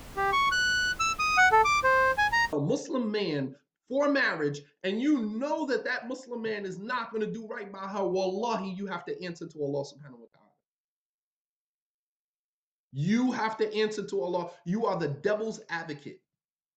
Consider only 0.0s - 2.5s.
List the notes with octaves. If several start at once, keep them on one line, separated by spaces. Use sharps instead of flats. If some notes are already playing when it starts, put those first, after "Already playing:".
G4
C#6
F#6
E6
D#6
F#5
A4
D6
C5
G#5
A#5